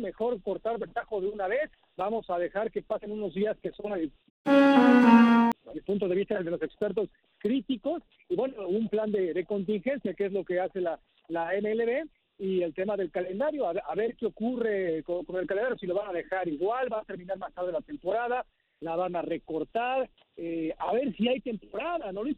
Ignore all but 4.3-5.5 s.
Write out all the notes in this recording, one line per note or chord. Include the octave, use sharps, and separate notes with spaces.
C#4
B3
A#3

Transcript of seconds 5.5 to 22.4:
el punto de vista de los expertos, críticos, y bueno, un plan de, contingencia, que es lo que hace la, la MLB, y el tema del calendario, a, ver qué ocurre con, el calendario, si lo van a dejar igual, va a terminar más tarde la temporada, la van a recortar, eh, a ver si hay temporada, ¿no, Luis?